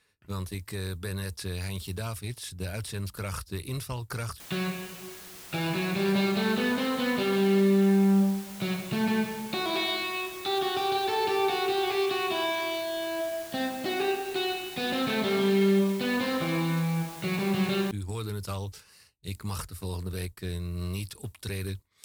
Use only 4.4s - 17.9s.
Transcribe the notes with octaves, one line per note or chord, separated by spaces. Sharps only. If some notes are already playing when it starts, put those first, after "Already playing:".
F#3
E3
F#3
G3
G3
A3
B3
C4
B3
G3
F#3
A3
A3
F#4
E4
F#4
G4
F#4
G4
G4
A4
G4
F#4
G4
F#4
G4
F#4
E4
C4
F#4
G4
F#4
B3
C4
A3
G3
B3
C4
E3
F#3
G3
F#3
G3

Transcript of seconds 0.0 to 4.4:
Want ik uh, ben uh, Heintje Davids, de uitzendkracht, de invalkracht.